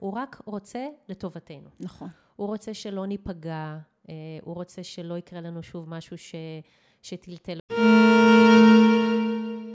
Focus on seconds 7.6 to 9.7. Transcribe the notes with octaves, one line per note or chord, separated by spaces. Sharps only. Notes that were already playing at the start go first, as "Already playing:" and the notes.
A3 A#4